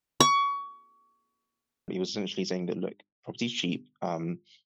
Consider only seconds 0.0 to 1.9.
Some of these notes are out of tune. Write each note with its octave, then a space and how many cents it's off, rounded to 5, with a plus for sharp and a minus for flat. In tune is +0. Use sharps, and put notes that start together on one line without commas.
C#6 +25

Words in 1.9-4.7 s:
But he was essentially saying that look, property's cheap. Um,